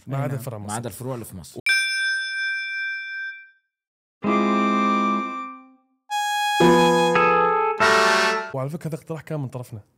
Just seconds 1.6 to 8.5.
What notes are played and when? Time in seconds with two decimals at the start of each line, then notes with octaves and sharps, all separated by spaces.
1.66 G6 D7
4.24 G#3 C4 E4 F4 D6
6.12 G#5
6.60 F3 B3
7.15 G#4 A4
7.80 F#3 G3 A3 A4 E5 F6 A#6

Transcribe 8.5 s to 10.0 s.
وعلى فكرة هذا اقتراح كان من طرفنا.